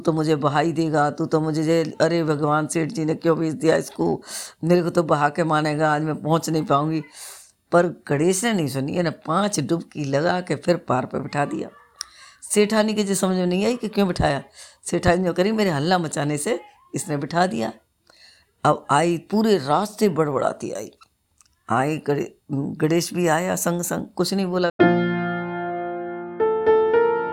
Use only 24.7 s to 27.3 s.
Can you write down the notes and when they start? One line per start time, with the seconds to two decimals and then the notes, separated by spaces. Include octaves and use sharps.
24.79 A#2 F3 F4
26.40 A4
26.66 A4
26.93 A#4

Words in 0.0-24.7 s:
तो मुझे बहाई देगा, तू तो मुझे अरे भगवान सेठ जी ने क्यों भेज दिया इसको? मेरे को तो बहा के मानेगा, आज मैं पहुँच नहीं पाऊँगी। पर गणेश ने नहीं सुनी ना पाँच डुबकी लगा के फिर पार पे बिठा दिया। सेठानी के जो समझ में नहीं आई कि क्यों बिठाया, सेठानी जो करी, मेरे हल्ला मचाने से इसने बिठा दिया। अब आई, पूरे रास्ते बड़बड़ाती आई। आई गणेश भी आया संग संग, कुछ नहीं बोला